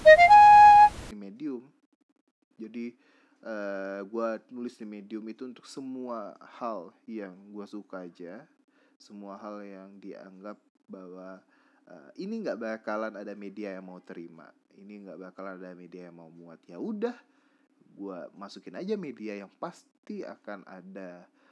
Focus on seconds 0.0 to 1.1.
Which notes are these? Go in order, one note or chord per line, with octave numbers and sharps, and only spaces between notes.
D#5
F5
G#5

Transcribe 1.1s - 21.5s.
di Medium jadi uh, eh, gue nulis di medium itu untuk semua hal yang gue suka aja. Semua hal yang dianggap bahwa uh, ini nggak bakalan ada media yang mau terima. Ini nggak bakalan ada media yang mau muat. Ya udah gue masukin aja media yang pasti akan ada